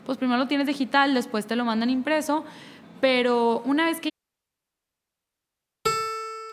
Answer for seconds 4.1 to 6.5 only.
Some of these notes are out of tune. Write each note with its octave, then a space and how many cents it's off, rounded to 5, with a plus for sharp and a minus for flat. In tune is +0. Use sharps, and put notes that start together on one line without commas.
A4 +10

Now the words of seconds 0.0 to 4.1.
pues primero lo tienes digital, después te lo mandan impreso, pero una vez que